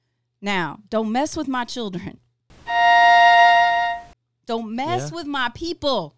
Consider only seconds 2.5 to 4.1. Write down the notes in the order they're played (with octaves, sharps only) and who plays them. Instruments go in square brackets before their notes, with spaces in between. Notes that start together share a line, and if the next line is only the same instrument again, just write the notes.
[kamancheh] F5 A#5